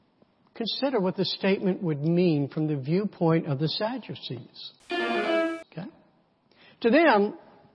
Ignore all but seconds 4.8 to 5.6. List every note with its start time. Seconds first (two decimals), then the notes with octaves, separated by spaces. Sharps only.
4.91 F4
4.99 A#3
5.08 F4
5.16 G#3
5.24 E4